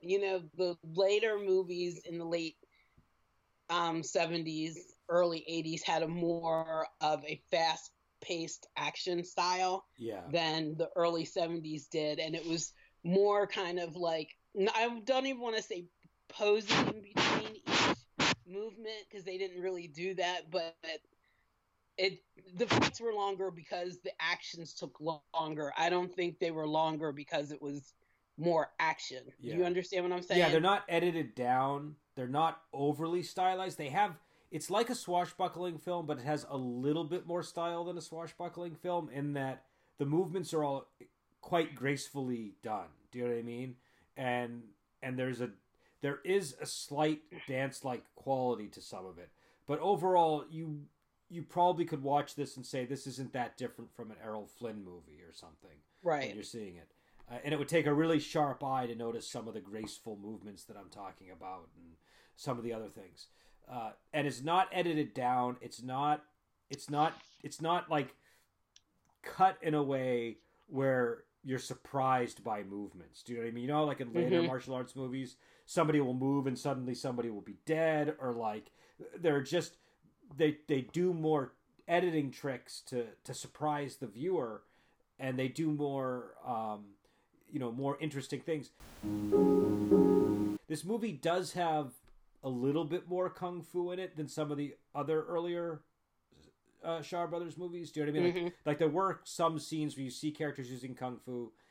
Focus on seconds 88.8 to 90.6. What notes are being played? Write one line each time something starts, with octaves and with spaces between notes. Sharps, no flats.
G#2
F#3 C#4 G#4
G#2
F#3 C#4 G#4
G#2